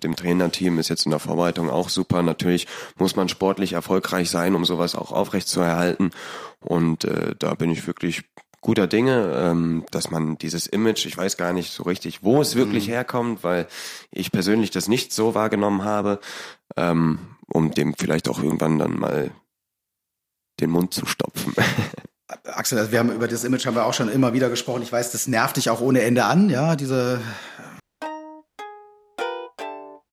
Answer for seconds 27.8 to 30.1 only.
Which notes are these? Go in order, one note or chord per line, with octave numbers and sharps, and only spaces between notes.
D#4 A5 A#5
G#4
F4 G4 A#4 B4
D3 G4 E5 A5